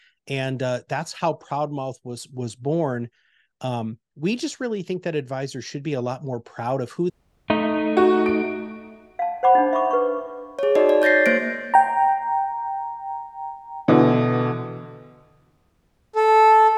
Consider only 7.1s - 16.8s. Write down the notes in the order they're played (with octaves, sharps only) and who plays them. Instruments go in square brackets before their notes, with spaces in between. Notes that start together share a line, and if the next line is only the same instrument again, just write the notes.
[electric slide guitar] A3 D#4
[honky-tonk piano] F#4
D7
[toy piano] F5 A5
C5 F#5 B5 D6
D4 D#4
E5 B5 C#6 D6
B4 C#6
[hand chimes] G#4 C#5
D#4 F#4 D5 D#5
D5
C#5 G6 A6 A#6 C7
A#3 C5 A#6 D7
[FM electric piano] G5 A#5
[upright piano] B2 D3 E3
[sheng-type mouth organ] A4